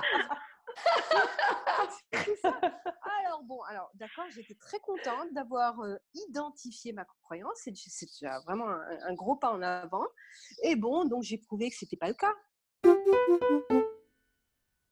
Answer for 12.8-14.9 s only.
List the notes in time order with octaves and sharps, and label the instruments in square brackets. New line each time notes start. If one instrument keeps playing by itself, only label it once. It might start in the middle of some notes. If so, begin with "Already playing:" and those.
[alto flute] F4 [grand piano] G4
[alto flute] G4
[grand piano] B4
[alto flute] F4
[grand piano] B4
[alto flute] D4
[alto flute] C4 [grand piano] A4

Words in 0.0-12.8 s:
Alors bon, alors d'accord, j'étais très contente d'avoir euh, identifié ma croyance. C'est c'est déjà vraiment un, un gros pas en avant. Et bon, donc j'ai prouvé que c'était pas le cas.